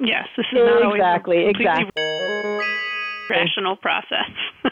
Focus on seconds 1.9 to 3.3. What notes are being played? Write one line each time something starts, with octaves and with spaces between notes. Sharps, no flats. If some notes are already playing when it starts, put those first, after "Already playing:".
D#3 G#6 C#7 F#7
F#3
G#3
G#3
D#6 B6 D#7